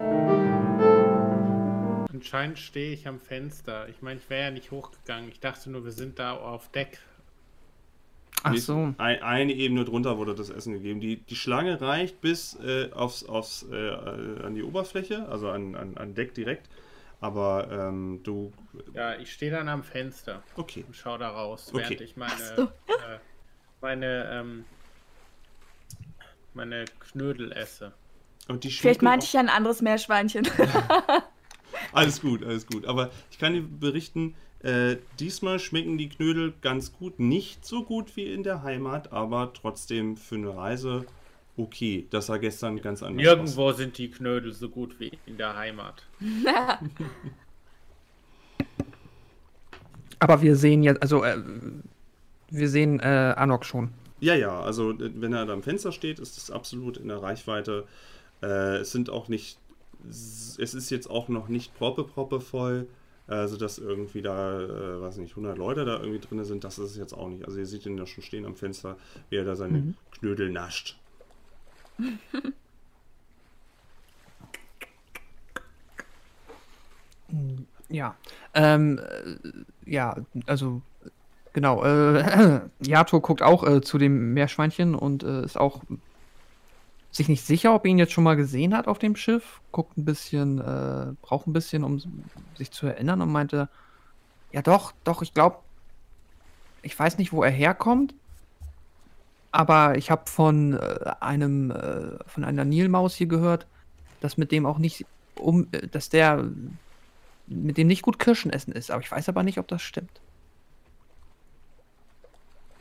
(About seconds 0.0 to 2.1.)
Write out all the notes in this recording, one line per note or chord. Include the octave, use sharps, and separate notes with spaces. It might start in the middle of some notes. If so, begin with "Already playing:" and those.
Already playing: D#3 A3 D#4
D#3
G3 G4
A2
A2
C4 A4
G3
A2
G3
A2
D4
A#3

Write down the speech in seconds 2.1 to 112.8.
Anscheinend stehe ich am Fenster. Ich meine, ich wäre ja nicht hochgegangen. Ich dachte nur, wir sind da auf Deck. Ach so. Ein, eine Ebene drunter wurde das Essen gegeben. Die, die Schlange reicht bis äh, aufs, aufs, äh, an die Oberfläche, also an, an, an Deck direkt. Aber ähm, du. Ja, ich stehe dann am Fenster. Okay. Und schau da raus, während okay. ich meine, so. äh, meine, ähm, meine Knödel esse. Vielleicht meinte ich ja ein anderes Meerschweinchen. alles gut, alles gut. Aber ich kann dir berichten, äh, diesmal schmecken die Knödel ganz gut. Nicht so gut wie in der Heimat, aber trotzdem für eine Reise okay. Das war gestern ganz anders. Nirgendwo aus. sind die Knödel so gut wie in der Heimat. aber wir sehen jetzt, also äh, wir sehen äh, Anok schon. Ja, ja, also wenn er da am Fenster steht, ist es absolut in der Reichweite. Äh, es sind auch nicht, es ist jetzt auch noch nicht proppe, proppe voll. Also, dass irgendwie da, äh, weiß nicht, 100 Leute da irgendwie drin sind, das ist es jetzt auch nicht. Also, ihr seht ihn ja schon stehen am Fenster, wie er da seine mhm. Knödel nascht. Ja, ähm, äh, ja, also genau. Äh, Yato guckt auch äh, zu dem Meerschweinchen und äh, ist auch sich nicht sicher, ob ihn jetzt schon mal gesehen hat auf dem Schiff, guckt ein bisschen, äh, braucht ein bisschen, um sich zu erinnern und meinte, ja doch, doch, ich glaube, ich weiß nicht, wo er herkommt, aber ich habe von äh, einem, äh, von einer Nilmaus hier gehört, dass mit dem auch nicht, um, äh, dass der mit dem nicht gut Kirschen essen ist, aber ich weiß aber nicht, ob das stimmt.